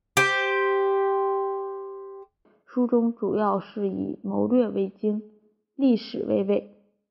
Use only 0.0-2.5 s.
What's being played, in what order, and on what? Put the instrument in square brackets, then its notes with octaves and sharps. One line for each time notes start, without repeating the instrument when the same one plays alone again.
[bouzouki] G4 C5